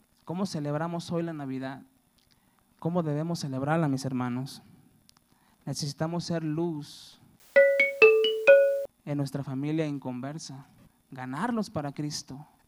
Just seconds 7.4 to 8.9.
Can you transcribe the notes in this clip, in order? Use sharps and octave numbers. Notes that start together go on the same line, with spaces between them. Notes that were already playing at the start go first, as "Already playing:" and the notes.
C#5 B6
C#7
A4 E7
F#7
C#5 D#7